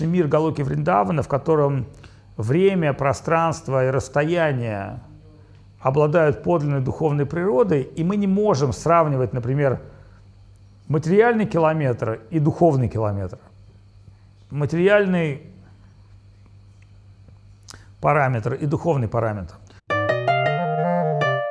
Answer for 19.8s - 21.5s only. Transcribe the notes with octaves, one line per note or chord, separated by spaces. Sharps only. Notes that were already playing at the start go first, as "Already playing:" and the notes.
G#2 D5
B2 D#5
C3 F5
D3 D#5
F3
D#3
D#3
F3
D#3
D3
C3 D5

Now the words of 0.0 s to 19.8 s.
мир Галоки Вриндавана, в котором время, пространство и расстояние обладают подлинной духовной природой, и мы не можем сравнивать, например, материальный километр и духовный километр. Материальный параметр и духовный параметр.